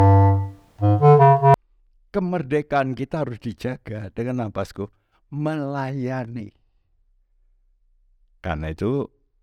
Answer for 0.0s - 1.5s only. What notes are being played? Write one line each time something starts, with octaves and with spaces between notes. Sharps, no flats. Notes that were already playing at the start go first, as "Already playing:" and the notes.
Already playing: G2
G#2
D3
C#3
C#3